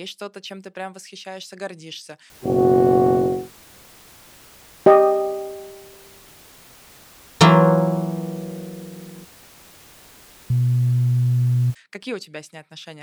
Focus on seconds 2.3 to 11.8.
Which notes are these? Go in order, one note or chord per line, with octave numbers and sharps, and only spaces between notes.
F#1 B2 E3 F#4
G4 D#5
E3 F#3 A#3 E4 F4
B2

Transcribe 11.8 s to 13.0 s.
Какие у тебя с ней отношения?